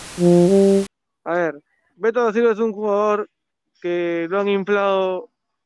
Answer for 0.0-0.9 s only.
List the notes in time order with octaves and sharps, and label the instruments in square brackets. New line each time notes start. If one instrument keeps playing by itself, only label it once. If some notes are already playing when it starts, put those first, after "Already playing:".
[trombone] F3
G3